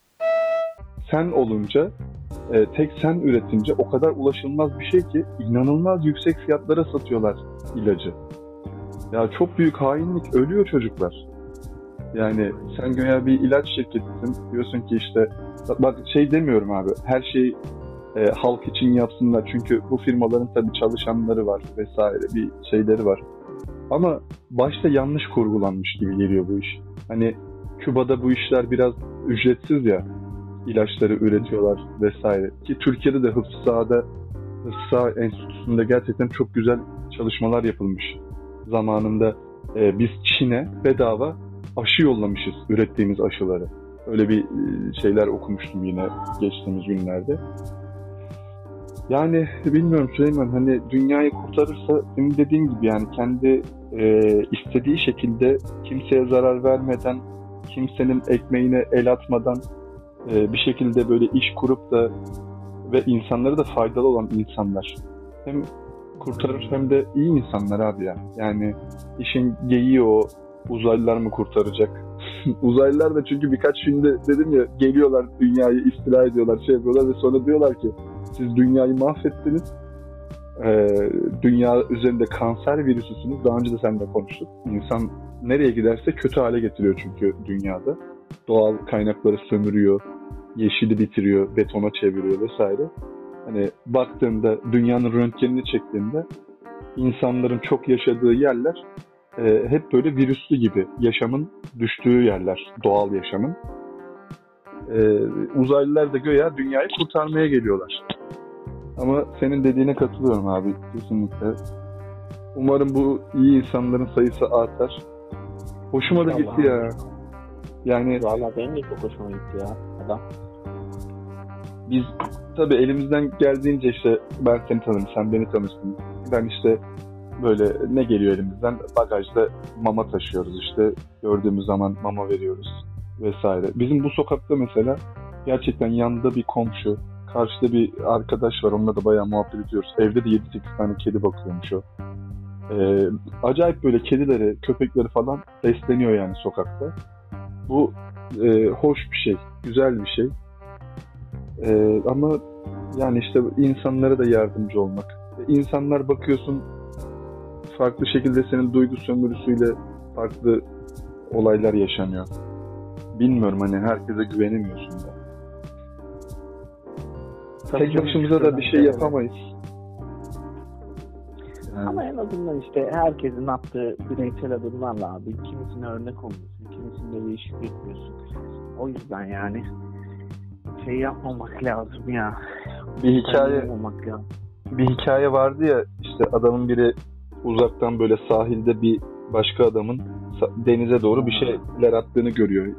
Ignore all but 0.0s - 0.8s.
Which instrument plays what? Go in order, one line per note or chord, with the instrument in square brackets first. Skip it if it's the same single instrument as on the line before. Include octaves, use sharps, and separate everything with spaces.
[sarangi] E5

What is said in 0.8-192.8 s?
sen olunca, e, tek sen üretince o kadar ulaşılmaz bir şey ki inanılmaz yüksek fiyatlara satıyorlar ilacı. Ya çok büyük hainlik. Ölüyor çocuklar. Yani sen göya bir ilaç şirketisin. Diyorsun ki işte bak şey demiyorum abi. Her şeyi e, halk için yapsınlar. Çünkü bu firmaların tabii çalışanları var vesaire bir şeyleri var. Ama başta yanlış kurgulanmış gibi geliyor bu iş. Hani Küba'da bu işler biraz ücretsiz ya. ilaçları üretiyorlar vesaire. Ki Türkiye'de de Hıfzı Saha'da Hıfzı Saha Enstitüsü'nde gerçekten çok güzel çalışmalar yapılmış. Zamanında e, biz Çin'e bedava aşı yollamışız ürettiğimiz aşıları. Öyle bir e, şeyler okumuştum yine geçtiğimiz günlerde. Yani bilmiyorum Süleyman hani dünyayı kurtarırsa senin dediğin gibi yani kendi e, istediği şekilde kimseye zarar vermeden, kimsenin ekmeğine el atmadan e, bir şekilde böyle iş kurup da ve insanlara da faydalı olan insanlar. Hem kurtarır hem de iyi insanlar abi ya. Yani işin geyiği o uzaylılar mı kurtaracak? uzaylılar da çünkü birkaç filmde dedim ya geliyorlar dünyayı istila ediyorlar şey yapıyorlar ve sonra diyorlar ki siz dünyayı mahvettiniz. Ee, dünya üzerinde kanser virüsüsünüz. Daha önce de seninle konuştuk. İnsan nereye giderse kötü hale getiriyor çünkü dünyada. Doğal kaynakları sömürüyor, yeşili bitiriyor, betona çeviriyor vesaire. Hani baktığında dünyanın röntgenini çektiğinde insanların çok yaşadığı yerler e, hep böyle virüslü gibi yaşamın düştüğü yerler, doğal yaşamın. E, uzaylılar da göya dünyayı kurtarmaya geliyorlar. Ama senin dediğine katılıyorum abi kesinlikle. Umarım bu iyi insanların sayısı artar. Hoşuma da gitti ya. Yani Valla benim de çok hoşuma gitti ya adam. biz tabii elimizden geldiğince işte ben seni tanıdım, sen beni tanırsın. Ben işte böyle ne geliyor elimizden? Bagajda mama taşıyoruz işte. Gördüğümüz zaman mama veriyoruz vesaire. Bizim bu sokakta mesela gerçekten yanında bir komşu, karşıda bir arkadaş var. Onunla da bayağı muhabbet ediyoruz. Evde de 7-8 tane kedi bakıyormuş o. Ee, acayip böyle kedileri, köpekleri falan besleniyor yani sokakta. Bu e, hoş bir şey, güzel bir şey. Ee, ama yani işte insanlara da yardımcı olmak. İnsanlar bakıyorsun farklı şekilde senin duygu sömürüsüyle farklı olaylar yaşanıyor. Bilmiyorum hani herkese güvenemiyorsun da. Tek başımıza da bir şey yapamayız. Yani, Ama en azından işte herkesin attığı bireysel adımlarla abi kimisine örnek olmuyorsun, kimisine değişik etmiyorsun. O yüzden yani şey yapmamak lazım ya. bir hikaye Yapmamak lazım. bir hikaye vardı ya işte adamın biri uzaktan böyle sahilde bir başka adamın denize doğru bir şeyler attığını görüyor.